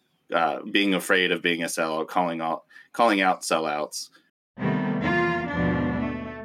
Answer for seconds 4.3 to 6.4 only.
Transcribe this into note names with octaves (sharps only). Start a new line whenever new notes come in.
C3 D#3 G3 A3 B3
E2 F3 A#3 F4 F5
D#2 G#2 B2 F3 D4
A3